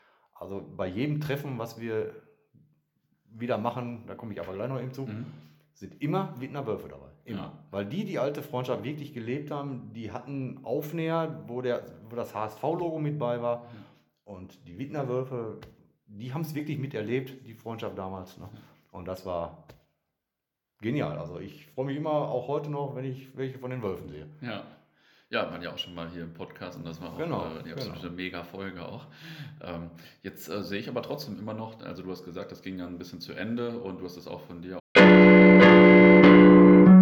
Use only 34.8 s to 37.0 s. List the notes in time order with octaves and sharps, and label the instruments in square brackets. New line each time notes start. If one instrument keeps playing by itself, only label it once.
[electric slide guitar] F#3 D4 F4 G#4 B4
F#3 D4 F4 G#4 B4
F#3 D4 F4 G#4 B4
F#3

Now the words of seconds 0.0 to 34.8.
Also bei jedem Treffen, was wir wieder machen, da komme ich aber gleich noch eben zu, mhm. sind immer Wittner Wölfe dabei. Immer. Ja. Weil die die alte Freundschaft wirklich gelebt haben. Die hatten Aufnäher, wo, der, wo das HSV-Logo mit bei war. Ja. Und die Wittner Wölfe, die haben es wirklich miterlebt, die Freundschaft damals. Ne? Und das war genial. Also ich freue mich immer auch heute noch, wenn ich welche von den Wölfen sehe. Ja. Ja, waren ja auch schon mal hier im Podcast und das war auch genau, äh, die absolute genau. Mega-Folge auch. Ähm, jetzt äh, sehe ich aber trotzdem immer noch, also du hast gesagt, das ging dann ein bisschen zu Ende und du hast es auch von dir